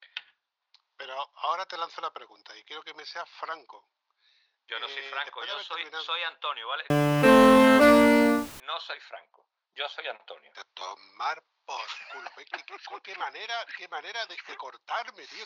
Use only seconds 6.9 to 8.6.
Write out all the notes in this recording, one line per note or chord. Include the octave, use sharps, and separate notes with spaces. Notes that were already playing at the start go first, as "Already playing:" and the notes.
Already playing: D3
A3 C4
A#3 D4